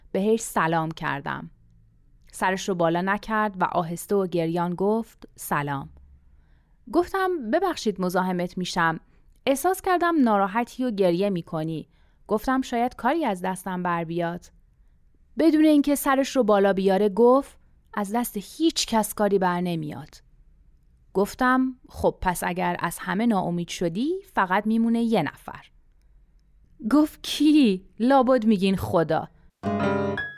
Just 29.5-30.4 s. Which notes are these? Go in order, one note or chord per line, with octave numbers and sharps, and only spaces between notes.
G2 G#3
C#3 G3
G#6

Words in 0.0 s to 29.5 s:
بهش سلام کردم. سرش رو بالا نکرد و آهسته و گریان گفت سلام. گفتم ببخشید مزاحمت میشم. احساس کردم ناراحتی و گریه می‌کنی. گفتم شاید کاری از دستم بر بیاد. بدون اینکه سرش رو بالا بیاره گفت از دست هیچ کس کاری بر نمیاد. گفتم خب پس اگر از همه ناامید شدی فقط میمونه یه نفر. گفت کی؟ لابد میگین خدا.